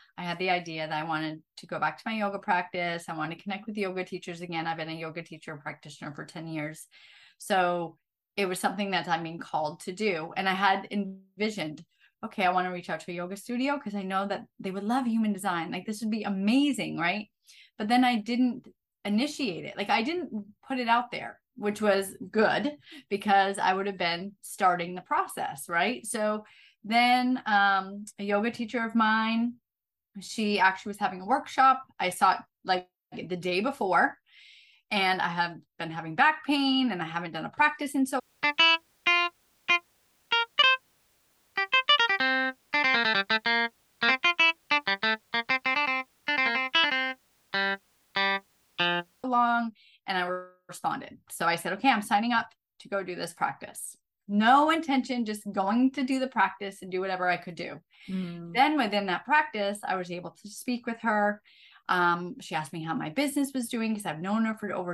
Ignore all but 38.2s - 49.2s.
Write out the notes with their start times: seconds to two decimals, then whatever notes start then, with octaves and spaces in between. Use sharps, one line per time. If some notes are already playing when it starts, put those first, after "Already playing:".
38.44 D4
38.59 E4
39.07 F4
39.70 F4
40.32 A#4
40.59 D5
40.64 C5
41.57 G4
41.73 C5
41.89 D5
42.00 A#4
42.09 G4
42.20 C4
42.74 D4
42.84 C4
42.94 A#3
43.05 A3
43.15 G3
43.30 A3
43.46 A#3
44.03 A#3
44.08 C4
44.24 F4
44.40 E4
44.71 D4
44.87 G3
45.03 A3
45.34 A#3
45.50 C4
45.66 C4
45.76 D4
45.87 C4
46.28 D4
46.38 C4
46.46 A#3
46.55 C4
46.75 E4
46.84 D4
46.92 C4
47.54 G3
48.16 G3
48.80 F3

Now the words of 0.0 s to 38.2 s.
I had the idea that I wanted to go back to my yoga practice. I want to connect with yoga teachers again. I've been a yoga teacher practitioner for 10 years. So it was something that I'm being called to do. And I had envisioned, okay, I want to reach out to a yoga studio because I know that they would love human design. Like this would be amazing, right? But then I didn't initiate it. Like I didn't put it out there, which was good because I would have been starting the process, right? So then um, a yoga teacher of mine, she actually was having a workshop. I saw it like the day before, and I have been having back pain and I haven't done a practice in so